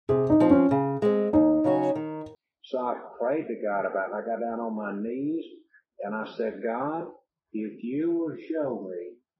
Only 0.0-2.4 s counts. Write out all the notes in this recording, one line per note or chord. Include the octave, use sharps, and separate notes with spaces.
C3 G#4
D#4
F3 C4
C#4
C#3
G#3 C4
D#2 D#4
C#3 F#3 C#4 F#4
D#3